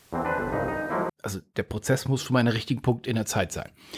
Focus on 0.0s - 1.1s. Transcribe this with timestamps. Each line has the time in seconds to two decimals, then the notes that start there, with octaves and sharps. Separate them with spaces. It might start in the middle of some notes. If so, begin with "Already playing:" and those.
0.13 E2 E3 C4
0.25 D4 B4 C5
0.38 G1
0.52 C2 G2 D#4
0.68 D#4
0.90 F3 F#3 G#3 A#3 E4